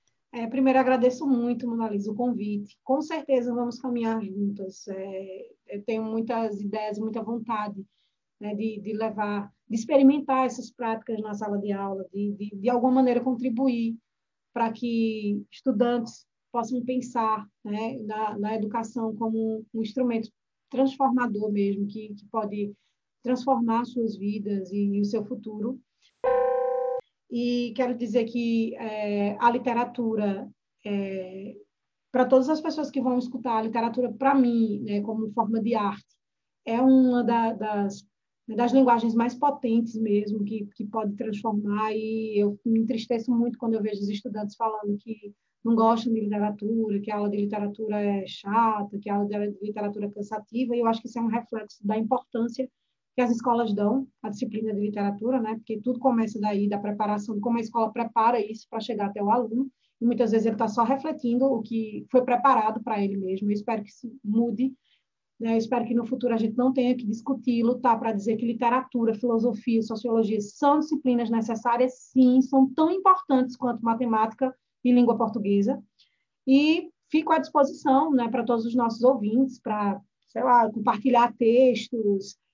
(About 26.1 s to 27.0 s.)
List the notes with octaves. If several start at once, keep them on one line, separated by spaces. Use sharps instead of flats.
B4 C5 G5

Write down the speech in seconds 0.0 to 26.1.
É, primeiro, agradeço muito, Monalisa, o convite. Com certeza vamos caminhar juntas. É, eu tenho muitas ideias, muita vontade né, de, de, levar, de experimentar essas práticas na sala de aula, de, de, de alguma maneira contribuir para que estudantes possam pensar né, na, na, educação como um instrumento transformador mesmo, que, que pode transformar suas vidas e, e, o seu futuro.